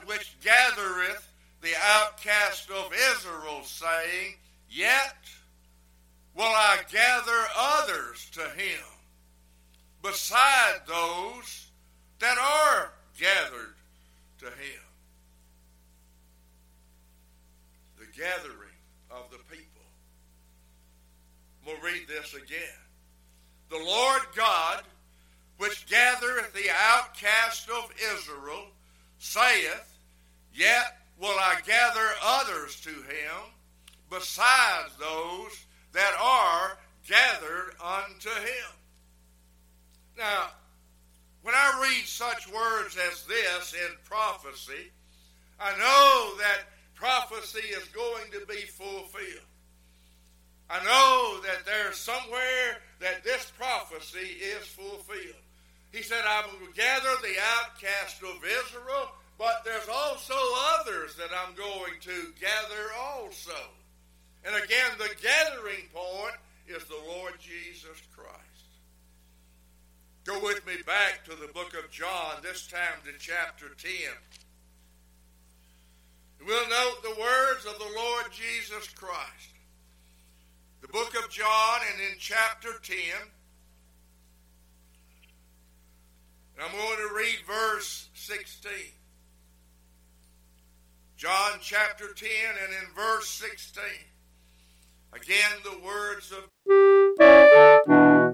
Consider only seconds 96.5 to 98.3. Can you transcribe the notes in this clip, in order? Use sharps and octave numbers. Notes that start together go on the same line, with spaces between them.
G4
C#4 E4 C#5 D5
A4
B2 E3 D4 F#4